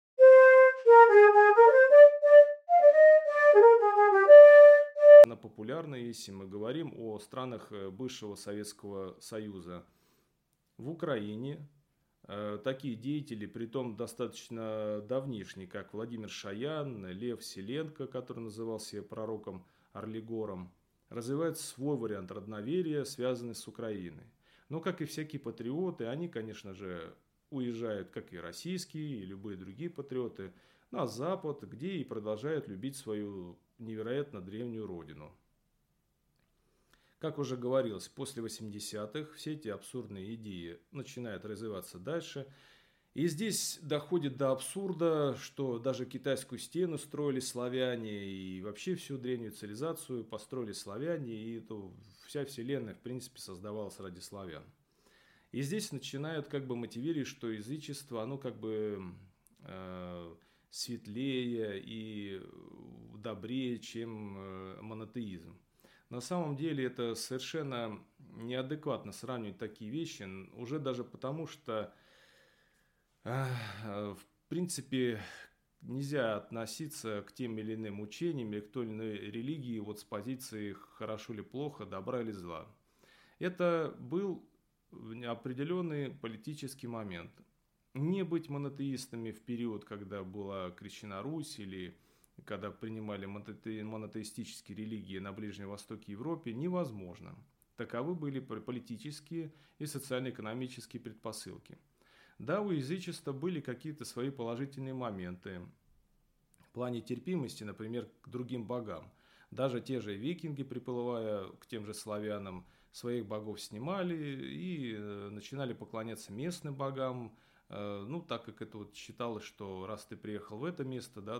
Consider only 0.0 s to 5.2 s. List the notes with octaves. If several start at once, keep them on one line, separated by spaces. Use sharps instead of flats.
C5
A#4
G#4
G#4
A#4
D5
C5
D5
D5
F5
D5
D#5
D5
G#4
A#4
G#4
G#4
G4
D5
D5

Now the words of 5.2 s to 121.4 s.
она популярной, если мы говорим о странах э, бывшего Советского Союза. В Украине э, такие деятели, при том достаточно давнишние, как Владимир Шаян, Лев Селенко, который называл себя пророком Орлигором, развивают свой вариант родноверия, связанный с Украиной. Но, как и всякие патриоты, они, конечно же, уезжают, как и российские, и любые другие патриоты, на Запад, где и продолжают любить свою невероятно древнюю родину. Как уже говорилось, после 80-х все эти абсурдные идеи начинают развиваться дальше. И здесь доходит до абсурда, что даже китайскую стену строили славяне, и вообще всю древнюю цивилизацию построили славяне, и то вся вселенная, в принципе, создавалась ради славян. И здесь начинают как бы мотивировать, что язычество, оно как бы э, светлее и э, добрее, чем э, монотеизм. На самом деле это совершенно неадекватно сравнивать такие вещи, уже даже потому, что В принципе, нельзя относиться к тем или иным учениям или к той или иной религии вот с позиции хорошо или плохо, добра или зла. Это был определенный политический момент. Не быть монотеистами в период, когда была крещена Русь или когда принимали монотеистические религии на Ближнем Востоке и Европе, невозможно. Таковы были политические и социально-экономические предпосылки. Да, у язычества были какие-то свои положительные моменты в плане терпимости, например, к другим богам. Даже те же викинги, приплывая к тем же славянам, своих богов снимали и э, начинали поклоняться местным богам, ну, так как это вот считалось, что раз ты приехал в это место, да,